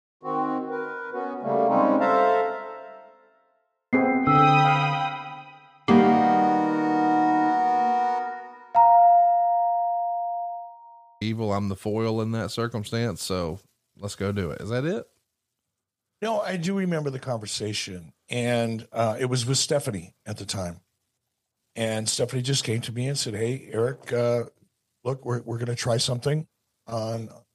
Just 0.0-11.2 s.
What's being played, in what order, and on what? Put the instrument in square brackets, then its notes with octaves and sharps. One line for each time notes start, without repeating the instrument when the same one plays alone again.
[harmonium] D#3 C4 F#4
A#4 B4
B3 C#4 F#4
C#3 G3 A3 A#3
G3 G#3 C4 C#4 D#4
A4 C5 E5 F5 A5 A#5
[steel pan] B3 C4 G#4 [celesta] C7
[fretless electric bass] D3 [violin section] G5 B5 D#6 [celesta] E6
[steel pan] F5
[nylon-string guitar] D#3 G3 [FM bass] A#3 [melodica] B3 F#4 A#4
[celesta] F5 A#5